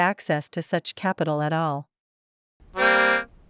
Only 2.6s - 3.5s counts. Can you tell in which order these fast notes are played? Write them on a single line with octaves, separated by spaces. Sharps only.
G3 C4 A#3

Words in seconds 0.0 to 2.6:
access to such capital at all.